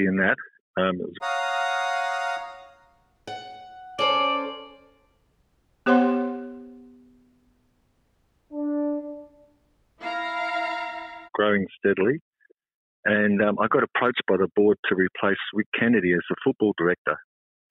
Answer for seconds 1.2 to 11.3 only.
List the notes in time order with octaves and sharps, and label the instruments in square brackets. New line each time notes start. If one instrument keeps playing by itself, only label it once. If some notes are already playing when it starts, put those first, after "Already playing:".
[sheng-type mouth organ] C#5 F#5 [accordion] F5 A#5 D#6
[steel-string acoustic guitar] F#5
[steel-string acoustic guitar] C#4 A4 C5 [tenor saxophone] D5
[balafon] B3 G4 C5 C#5 F#5 C6
[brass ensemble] D4
[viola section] E4 F5 A#5